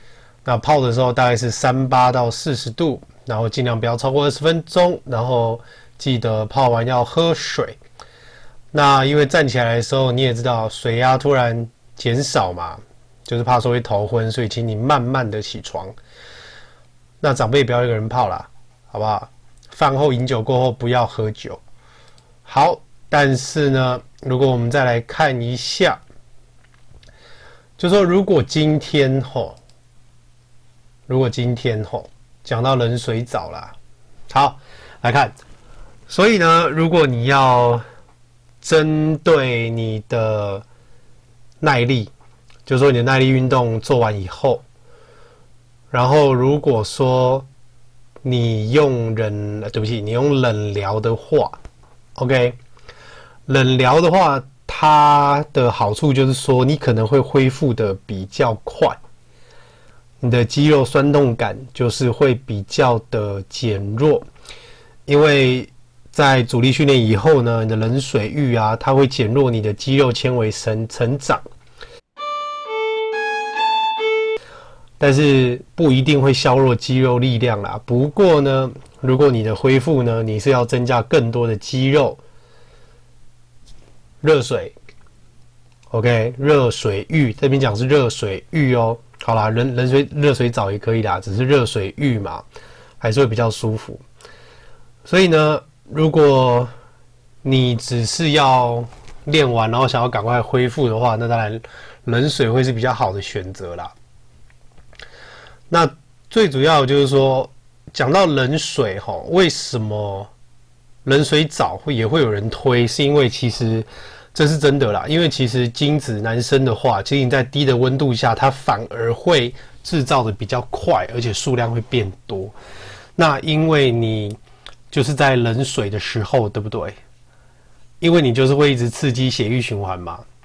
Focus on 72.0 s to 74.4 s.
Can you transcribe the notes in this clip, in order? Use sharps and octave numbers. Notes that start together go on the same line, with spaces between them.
D5
A4
G#5
A5
A4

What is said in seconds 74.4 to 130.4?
但是不一定会削弱肌肉力量啦。不过呢，如果你的恢复呢，你是要增加更多的肌肉，热水，OK，热水浴这边讲是热水浴哦。好啦，冷冷水热水澡也可以啦，只是热水浴嘛，还是会比较舒服。所以呢，如果你只是要练完，然后想要赶快恢复的话，那当然冷水会是比较好的选择啦。那最主要就是说，讲到冷水哈，为什么冷水澡会也会有人推？是因为其实这是真的啦。因为其实精子男生的话，其实你在低的温度下，它反而会制造的比较快，而且数量会变多。那因为你就是在冷水的时候，对不对？因为你就是会一直刺激血液循环嘛，